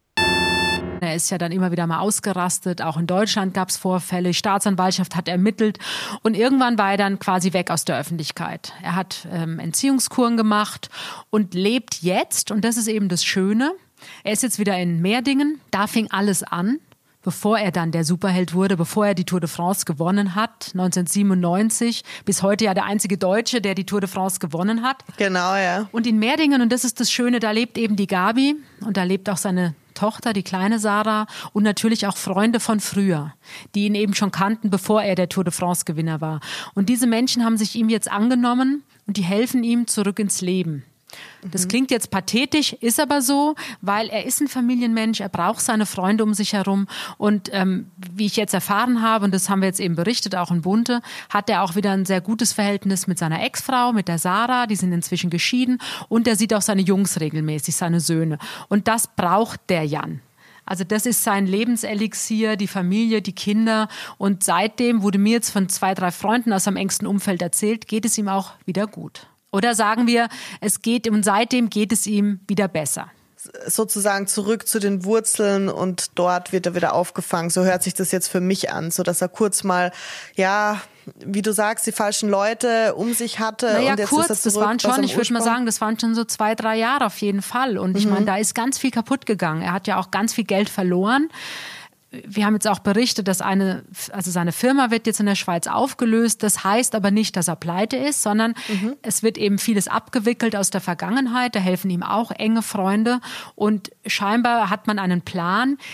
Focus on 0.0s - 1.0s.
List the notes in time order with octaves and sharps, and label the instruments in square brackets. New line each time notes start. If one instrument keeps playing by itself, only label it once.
[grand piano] D1 F2 [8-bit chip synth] A5